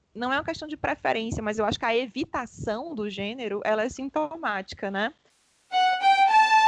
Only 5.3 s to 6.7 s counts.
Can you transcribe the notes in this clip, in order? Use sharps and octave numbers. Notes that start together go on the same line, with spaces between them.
F#5
G5
A5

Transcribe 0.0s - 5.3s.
não é uma questão de preferência, mas eu acho que a evitação do gênero, ela é sintomática, né?